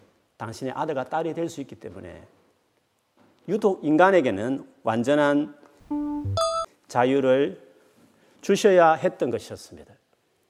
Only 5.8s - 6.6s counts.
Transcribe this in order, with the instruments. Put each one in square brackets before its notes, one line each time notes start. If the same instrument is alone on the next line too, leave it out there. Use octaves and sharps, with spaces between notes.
[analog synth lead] D4
G2
[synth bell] E5 D#6 [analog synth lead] E6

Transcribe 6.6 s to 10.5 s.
자유를 주셔야 했던 것이었습니다.